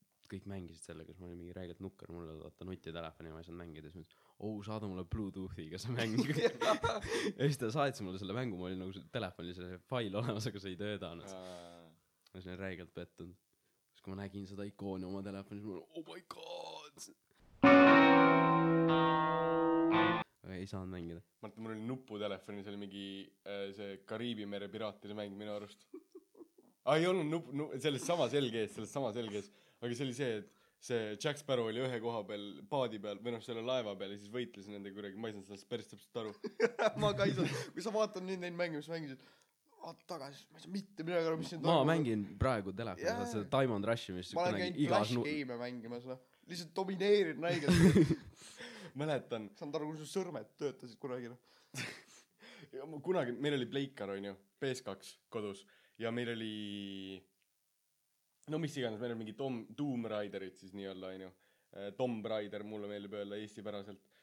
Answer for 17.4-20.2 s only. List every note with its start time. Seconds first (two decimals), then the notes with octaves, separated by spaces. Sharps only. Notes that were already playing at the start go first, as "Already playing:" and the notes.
17.64 B2 C#4 F4 F#4 F#5 D6
17.87 E3 C4 F#4 A#4
18.89 D#3
19.92 A2 F3 D4